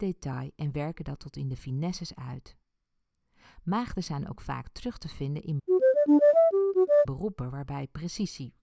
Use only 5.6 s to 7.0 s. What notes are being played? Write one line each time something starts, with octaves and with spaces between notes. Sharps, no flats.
F#4
C5
D5
D4
D5
E5
G4
F#4
D5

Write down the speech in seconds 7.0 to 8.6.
beroepen waarbij precisie